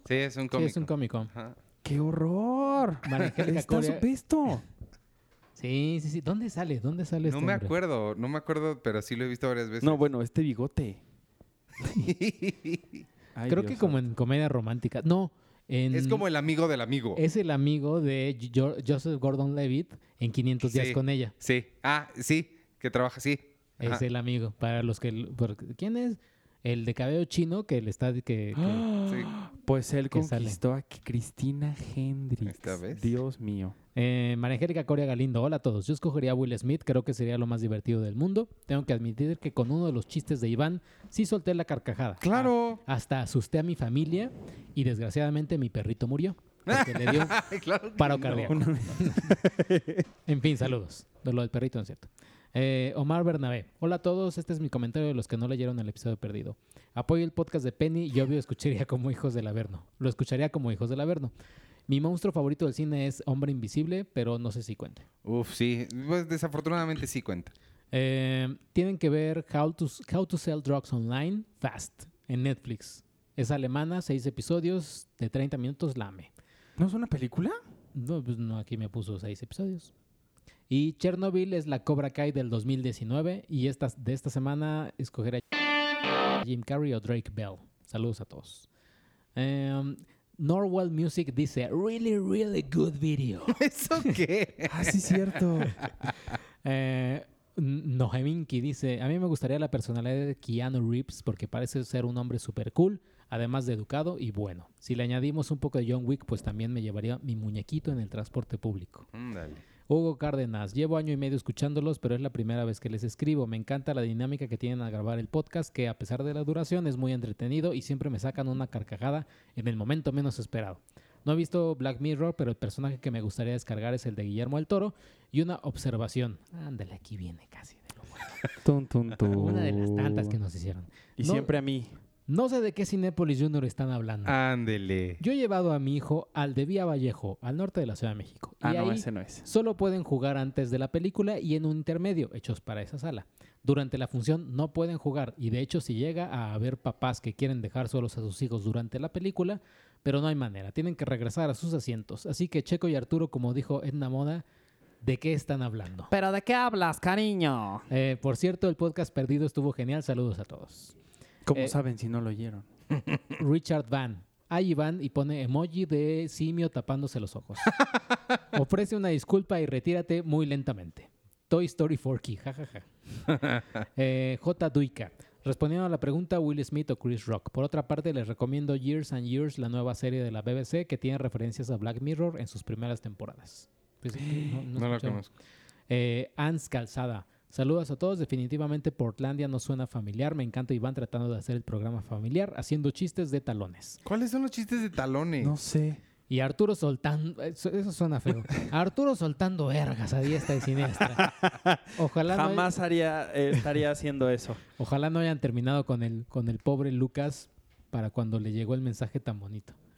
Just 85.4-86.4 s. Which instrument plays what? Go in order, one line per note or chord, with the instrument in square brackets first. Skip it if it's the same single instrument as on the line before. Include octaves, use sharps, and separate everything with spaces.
[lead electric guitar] D4
C2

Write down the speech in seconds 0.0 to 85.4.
Sí, es un Sí, cómic. es un cómico. Ajá. ¡Qué horror! María Angélica Está Coria- supuesto. Sí, sí, sí. ¿Dónde sale? ¿Dónde sale No este me hombre? acuerdo, no me acuerdo, pero sí lo he visto varias veces. No, bueno, este bigote. Ay, Creo Dios que como en comedia romántica. No, en... es como el amigo del amigo. Es el amigo de Jo- Joseph Gordon-Levitt en 500 días Sí. con ella. Sí. Ah, sí, que trabaja, sí. Es Ajá. el amigo. Para los que... ¿Quién es? El de cabello chino que le está... Que, que- Sí. Pues él que sale. conquistó a Cristina Hendricks. ¿Esta vez? Dios mío. Eh, María Angélica Coria Galindo, hola a todos. Yo escogería a Will Smith, creo que sería lo más divertido del mundo. Tengo que admitir que con uno de los chistes de Iván sí solté la carcajada. Claro. Ah, hasta asusté a mi familia y desgraciadamente mi perrito murió. Porque le dio claro paro no. cardíaco. en fin, saludos. De lo del perrito, no es cierto. Eh, Omar Bernabé. Hola a todos. Este es mi comentario de los que no leyeron el episodio perdido. Apoyo el podcast de Penny y obvio escucharía como hijos del Averno. Lo escucharía como hijos del Averno. Mi monstruo favorito del cine es Hombre Invisible, pero no sé si cuente. Uf, sí. Pues desafortunadamente sí cuenta. Eh, tienen que ver How to, How to Sell Drugs Online Fast en Netflix. Es alemana, seis episodios de 30 minutos, lame. ¿No es una película? No, pues no, aquí me puso seis episodios. Y Chernobyl es la Cobra Kai del 2019 y esta, de esta semana escogeré a